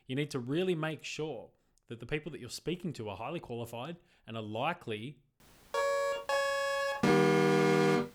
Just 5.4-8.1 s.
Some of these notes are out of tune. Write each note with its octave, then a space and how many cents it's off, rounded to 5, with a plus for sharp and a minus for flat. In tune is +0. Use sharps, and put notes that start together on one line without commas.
A#4 +0 C#5 +15
C#5 +0 G#5 +35
D#3 +0 G3 +0 A#3 +45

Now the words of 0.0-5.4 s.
you need to really make sure that the people that you're speaking to are highly qualified and are likely